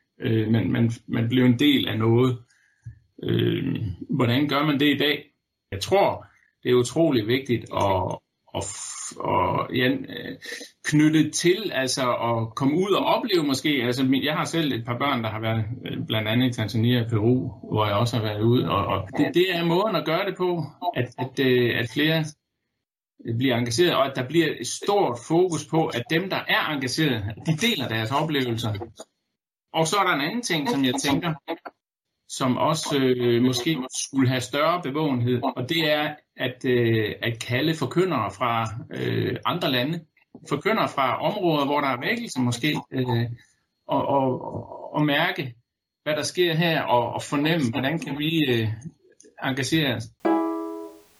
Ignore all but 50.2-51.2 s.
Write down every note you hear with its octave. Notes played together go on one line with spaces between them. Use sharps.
E4 G#4 D5